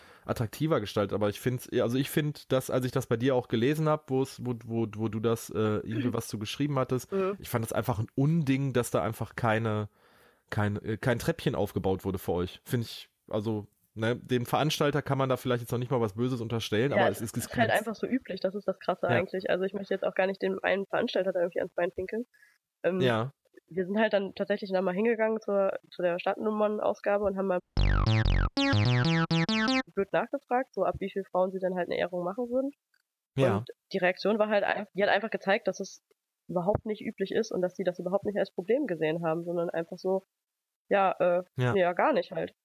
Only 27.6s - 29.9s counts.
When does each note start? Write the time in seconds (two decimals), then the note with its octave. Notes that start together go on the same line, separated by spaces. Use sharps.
27.77 G1
28.06 A2
28.25 F#1
28.57 C#4
28.73 G#2
28.85 B2
29.05 E3
29.31 E3
29.49 A3
29.68 C4